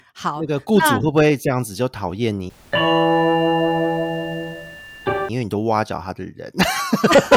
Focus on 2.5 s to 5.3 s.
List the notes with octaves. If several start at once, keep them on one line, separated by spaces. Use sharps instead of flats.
E3 D5 B5 C#6 A6 F7
G4 D5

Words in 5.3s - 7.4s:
因为你都挖角他的人。